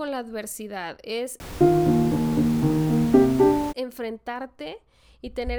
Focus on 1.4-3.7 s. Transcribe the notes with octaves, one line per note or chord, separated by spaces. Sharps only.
D#3 F4
D#2
D#2
D#2
D#3
A#3
C3 G4
D4 G4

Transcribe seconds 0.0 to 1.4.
con la adversidad, es